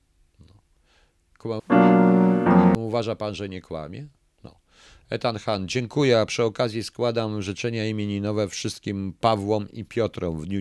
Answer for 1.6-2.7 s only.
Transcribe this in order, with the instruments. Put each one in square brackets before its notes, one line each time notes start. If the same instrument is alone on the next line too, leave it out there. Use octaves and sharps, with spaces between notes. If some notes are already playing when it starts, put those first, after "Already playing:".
[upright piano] B2 A#3 D4 F4 [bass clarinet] F#3
[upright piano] F2 F3 A#3 [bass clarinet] F#3